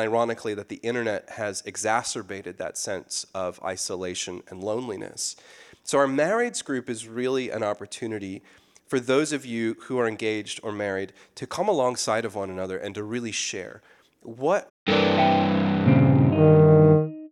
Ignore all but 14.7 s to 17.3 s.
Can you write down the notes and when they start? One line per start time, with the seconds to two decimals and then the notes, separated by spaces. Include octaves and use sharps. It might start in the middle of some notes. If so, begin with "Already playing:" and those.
14.88 G2 E3 A4 A#4 D5
15.18 E5 G5
15.86 A#2 C#3 C4
16.32 D#3 D#4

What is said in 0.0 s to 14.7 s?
ironically, that the internet has exacerbated that sense of isolation and loneliness. So, our marrieds group is really an opportunity for those of you who are engaged or married to come alongside of one another and to really share. What,